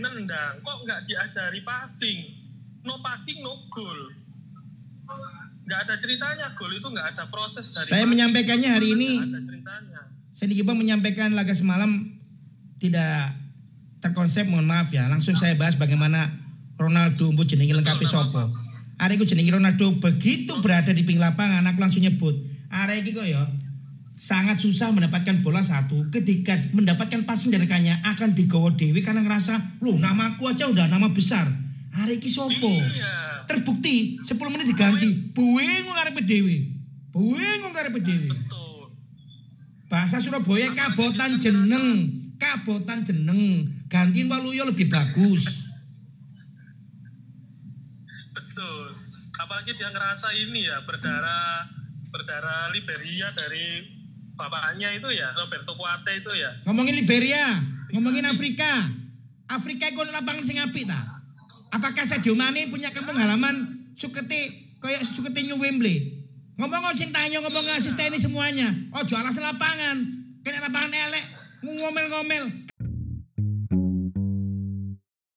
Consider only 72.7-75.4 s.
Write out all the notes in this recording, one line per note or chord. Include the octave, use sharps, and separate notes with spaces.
E1 A#1
G#2
F2 F#3 C#4
G2